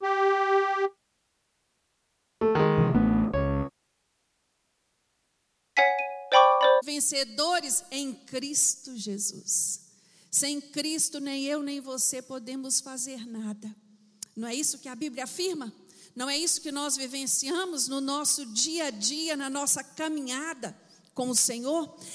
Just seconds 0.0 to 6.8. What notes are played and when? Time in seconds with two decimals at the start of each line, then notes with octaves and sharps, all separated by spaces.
0.03 G4
2.41 A3
2.55 D#3 G#3
2.78 C3 E3
2.95 A1 A3 B3 D4
3.34 C#2 C#5
5.77 C#5 F#5 G#5 B6
5.99 D#7
6.32 C5 D5 G5 B5 C#6 D6
6.61 C5 D5 B5